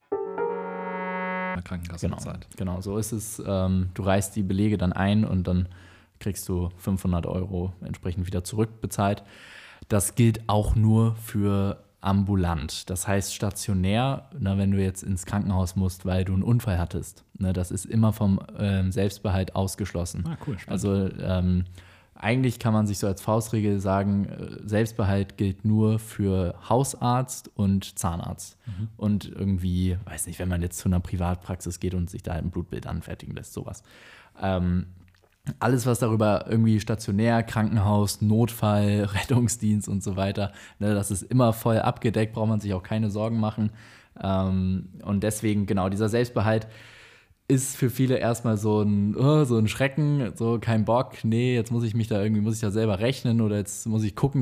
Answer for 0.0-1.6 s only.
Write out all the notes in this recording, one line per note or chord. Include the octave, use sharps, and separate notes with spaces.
G4 A4
F#3
F3 G#4 A#4
F#3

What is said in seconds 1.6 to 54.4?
der Krankenkasse Genau, bezahlt. genau, so ist es. Ähm, du reichst die Belege dann ein und dann kriegst du 500 Euro entsprechend wieder zurückbezahlt. Das gilt auch nur für ambulant. Das heißt stationär, na, wenn du jetzt ins Krankenhaus musst, weil du einen Unfall hattest. Ne, das ist immer vom ähm, Selbstbehalt ausgeschlossen. Ah, cool, spannend. Also ähm, eigentlich kann man sich so als Faustregel sagen, äh, Selbstbehalt gilt nur für Hausarzt und Zahnarzt. Mhm. Und irgendwie, weiß nicht, wenn man jetzt zu einer Privatpraxis geht und sich da ein Blutbild anfertigen lässt, sowas. Ähm, alles, was darüber irgendwie stationär, Krankenhaus, Notfall, Rettungsdienst und so weiter, ne, das ist immer voll abgedeckt, braucht man sich auch keine Sorgen machen. Ähm, und deswegen, genau, dieser Selbstbehalt ist für viele erstmal so ein, oh, so ein Schrecken, so kein Bock, nee, jetzt muss ich mich da irgendwie, muss ich da selber rechnen oder jetzt muss ich gucken,